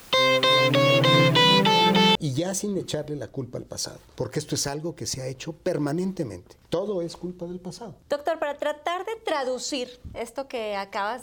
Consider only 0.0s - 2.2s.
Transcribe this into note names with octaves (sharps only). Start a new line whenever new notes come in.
C3 C5
D3 C5
E3 C#5
C5
G3 B4
F3 A4
A4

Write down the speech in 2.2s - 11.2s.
y ya sin echarle la culpa al pasado, porque esto es algo que se ha hecho permanentemente. Todo es culpa del pasado. Doctor, para tratar de traducir esto que acabas